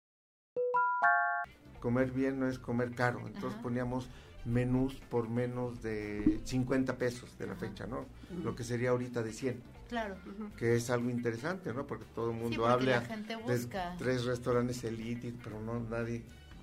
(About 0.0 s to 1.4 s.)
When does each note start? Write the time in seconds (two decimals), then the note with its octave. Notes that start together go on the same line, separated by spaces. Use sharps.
0.57 B4
0.74 B5 F6
1.02 F5 G#5 C#6 F6 G6 A6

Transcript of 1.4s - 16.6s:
comer bien no es comer caro. Entonces poníamos menús por menos de 50 pesos de la fecha, ¿no? Lo que sería ahorita de 100. Claro. Que es algo interesante, ¿no? Porque todo el mundo habla de tres restaurantes elite, pero no nadie,